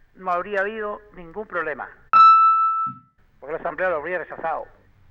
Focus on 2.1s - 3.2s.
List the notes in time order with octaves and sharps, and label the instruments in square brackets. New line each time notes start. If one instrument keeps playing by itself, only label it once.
[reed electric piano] E6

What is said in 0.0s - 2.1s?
no habría habido ningún problema,